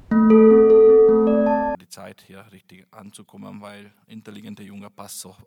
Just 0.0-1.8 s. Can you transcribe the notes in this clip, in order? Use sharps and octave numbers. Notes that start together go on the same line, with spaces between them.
A3
A4
C4
A4
C4
A3
D5
A5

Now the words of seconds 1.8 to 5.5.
die Zeit, hier richtig anzukommen, weil intelligenter Junge passt, so,